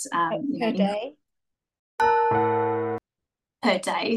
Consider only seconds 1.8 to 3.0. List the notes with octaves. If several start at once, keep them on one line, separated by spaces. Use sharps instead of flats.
A#4 A5 A#5 E6 F#6
A2 F#5